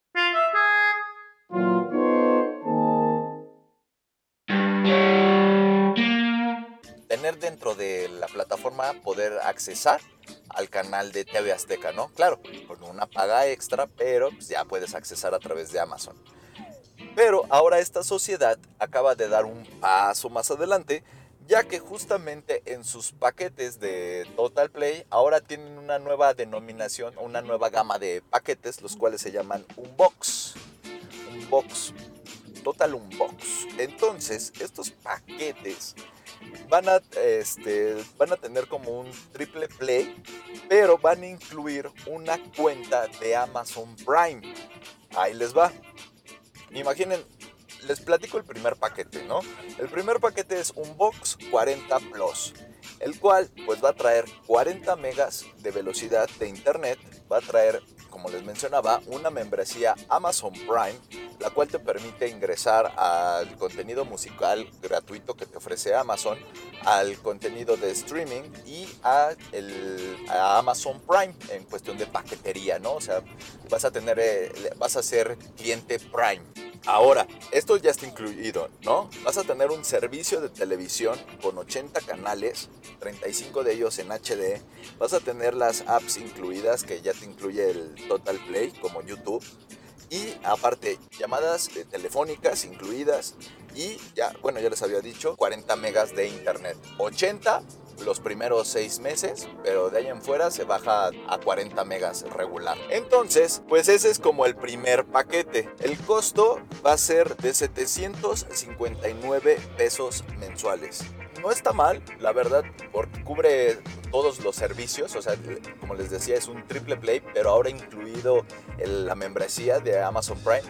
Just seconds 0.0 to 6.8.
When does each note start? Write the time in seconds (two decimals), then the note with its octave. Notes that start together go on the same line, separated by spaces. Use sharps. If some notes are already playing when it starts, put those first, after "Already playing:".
0.16 F4
0.34 E5
0.54 G#4
1.52 A#2 E3 F#3 F4
1.92 B3 D#4 F4 A4 C5 C#5
2.64 D#3 A#3 C4 G#4 A5
4.50 G2
4.85 G3 C#5
5.97 A#3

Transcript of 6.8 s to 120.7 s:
tener dentro de la plataforma poder accesar al canal de TV Azteca, ¿no? Claro, con una paga extra, pero pues, ya puedes accesar a través de Amazon. Pero ahora esta sociedad acaba de dar un paso más adelante, ya que justamente en sus paquetes de Total Play ahora tienen una nueva denominación, una nueva gama de paquetes, los cuales se llaman Unbox. Unbox. Total Unbox. Entonces, estos paquetes van a, este, van a tener como un triple play, pero van a incluir una cuenta de Amazon Prime. Ahí les va. Imaginen, les platico el primer paquete, ¿no? El primer paquete es un Box 40 Plus, el cual pues va a traer 40 megas de velocidad de internet, va a traer, como les mencionaba, una membresía Amazon Prime, la cual te permite ingresar al contenido musical gratuito que te ofrece Amazon, al contenido de streaming y a, el, Amazon Prime en cuestión de paquetería, ¿no? O sea, vas a tener, eh, vas a ser cliente Prime. Ahora, esto ya está incluido, ¿no? Vas a tener un servicio de televisión con 80 canales, 35 de ellos en HD. Vas a tener las apps incluidas que ya te incluye el Total Play como YouTube. Y aparte, llamadas telefónicas incluidas. y ya, bueno, ya les había dicho, 40 megas de internet. 80 los primeros seis meses, pero de ahí en fuera se baja a 40 megas regular. Entonces, pues ese es como el primer paquete. El costo va a ser de 759 pesos mensuales. No está mal, la verdad, porque cubre todos los servicios, o sea, como les decía, es un triple play, pero ahora incluido la membresía de Amazon Prime.